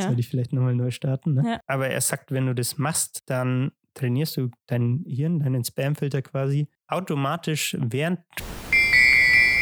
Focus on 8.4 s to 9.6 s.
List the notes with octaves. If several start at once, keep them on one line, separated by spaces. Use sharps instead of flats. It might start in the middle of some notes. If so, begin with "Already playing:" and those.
C7 D7
B6 C#7
C7
C7 D7